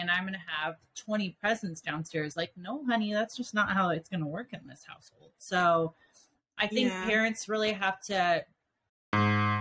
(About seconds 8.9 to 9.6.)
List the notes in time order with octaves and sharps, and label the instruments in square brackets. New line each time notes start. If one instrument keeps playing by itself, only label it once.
[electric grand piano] G#2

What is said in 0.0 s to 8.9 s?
and I'm going to have 20 presents downstairs. Like, no, honey, that's just not how it's going to work in this household. So I think yeah. parents really have to